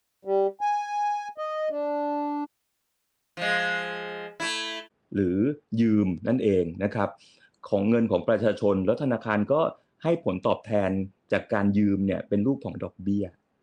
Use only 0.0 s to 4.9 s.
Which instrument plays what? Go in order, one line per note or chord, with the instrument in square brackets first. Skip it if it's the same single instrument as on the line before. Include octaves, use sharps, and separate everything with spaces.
[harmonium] G3
G#5
D#5
D4
[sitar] F3 G#3
A3 E4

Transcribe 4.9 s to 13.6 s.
หรือยืมนั่นเองนะครับของเงินของประชาชน แล้วธนาคารก็ให้ผลตอบแทนจากการยืมเนี่ยเป็นรูปของดอกเบี้ย